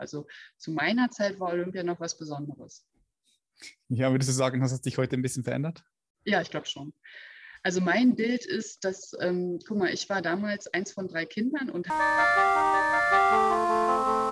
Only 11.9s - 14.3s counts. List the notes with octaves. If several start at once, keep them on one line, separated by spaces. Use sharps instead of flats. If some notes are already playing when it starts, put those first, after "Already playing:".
Already playing: D#4
D5
F5
G4
D#4
D5
F5
G4
A3
F4
A3
C4
A3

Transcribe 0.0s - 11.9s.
Also zu meiner Zeit war Olympia noch was Besonderes. Ja, würdest du sagen, hast es dich heute ein bisschen verändert? Ja, ich glaube schon. Also mein Bild ist, dass, ähm, guck mal, ich war damals eins von drei Kindern und